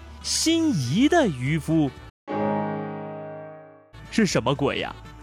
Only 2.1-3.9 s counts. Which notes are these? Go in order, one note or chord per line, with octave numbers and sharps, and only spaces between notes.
G#2 D#3 G#3 C#4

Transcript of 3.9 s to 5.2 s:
是什么鬼呀？